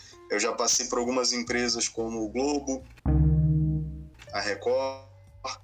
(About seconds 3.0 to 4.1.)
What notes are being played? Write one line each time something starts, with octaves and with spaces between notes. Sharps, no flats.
C#2 D#3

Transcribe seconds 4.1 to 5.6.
a Record,